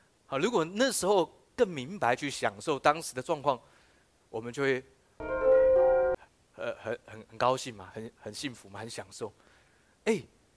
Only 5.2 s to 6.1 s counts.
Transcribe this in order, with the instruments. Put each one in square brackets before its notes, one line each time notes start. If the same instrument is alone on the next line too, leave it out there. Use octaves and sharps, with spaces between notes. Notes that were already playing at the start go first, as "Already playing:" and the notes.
Already playing: [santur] A3 D#4 A#4
C5
C4 A4
A#4
F#3 G4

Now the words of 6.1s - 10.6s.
呃很很很高兴嘛，很很幸福嘛，很享受。哎。